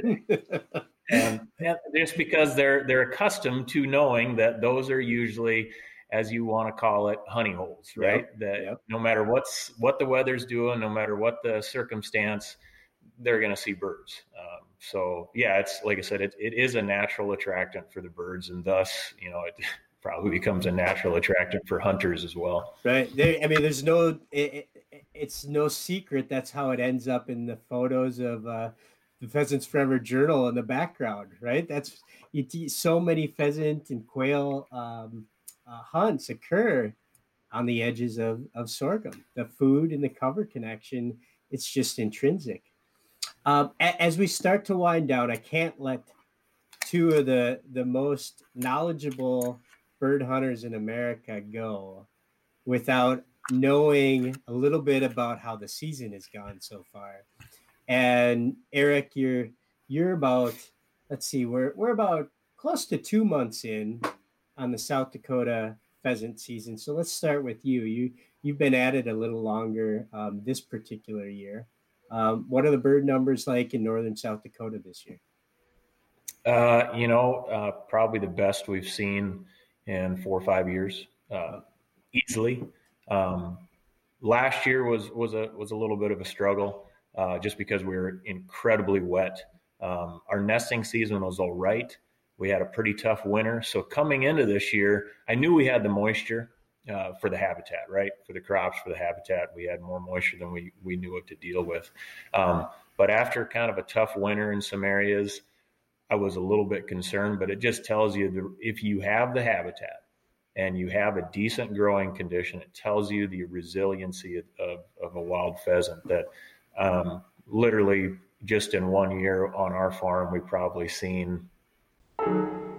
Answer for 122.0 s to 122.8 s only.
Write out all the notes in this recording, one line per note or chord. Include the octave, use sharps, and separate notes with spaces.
A4
D#3 F#3 G#4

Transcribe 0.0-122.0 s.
today?" and, and just because they're they're accustomed to knowing that those are usually as you want to call it, honey holes, right? Yep, that yep. no matter what's what the weather's doing, no matter what the circumstance, they're going to see birds. Um, so yeah, it's like I said, it, it is a natural attractant for the birds, and thus, you know, it probably becomes a natural attractant for hunters as well. Right. There, I mean, there's no, it, it, it's no secret. That's how it ends up in the photos of uh, the Pheasants Forever Journal in the background, right? That's you, so many pheasant and quail um, uh, hunts occur on the edges of, of sorghum. The food and the cover connection, it's just intrinsic. Um, as we start to wind down, I can't let two of the the most knowledgeable bird hunters in America go without knowing a little bit about how the season has gone so far. And Eric, you're you're about let's see, we're we're about close to two months in on the South Dakota pheasant season. So let's start with you. You you've been at it a little longer um, this particular year. Um, what are the bird numbers like in northern South Dakota this year? Uh, you know, uh, probably the best we've seen in four or five years, uh, easily. Um, last year was was a was a little bit of a struggle, uh, just because we were incredibly wet. Um, our nesting season was all right. We had a pretty tough winter, so coming into this year, I knew we had the moisture uh, for the habitat, right? For the crops, for the habitat, we had more moisture than we, we knew what to deal with. Um, but after kind of a tough winter in some areas, I was a little bit concerned, but it just tells you the, if you have the habitat and you have a decent growing condition, it tells you the resiliency of, of, of a wild pheasant that um, literally just in one year on our farm, we've probably seen